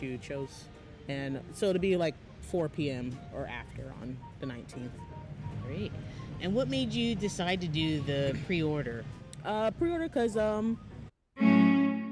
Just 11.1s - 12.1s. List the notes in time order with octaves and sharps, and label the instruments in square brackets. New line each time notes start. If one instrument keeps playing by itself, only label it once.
[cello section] A2 F#3 A3 C#4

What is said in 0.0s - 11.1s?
you chose. And so it'll be like 4 p.m. or after on the 19th. Great. And what made you decide to do the pre order? Uh, pre-order because um,